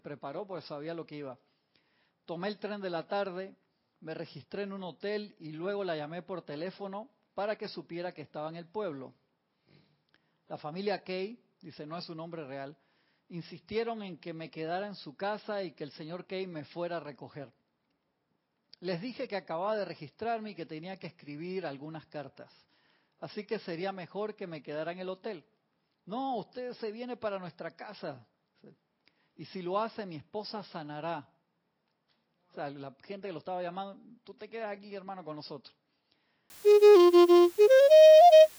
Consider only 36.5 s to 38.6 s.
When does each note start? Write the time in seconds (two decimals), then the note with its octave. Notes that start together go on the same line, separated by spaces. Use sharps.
36.65 G#4
36.81 G#4
36.96 F4
37.12 F4
37.28 F4
37.59 G#4
37.69 C5
37.80 C#5
37.90 D#5
38.21 F5
38.31 D#5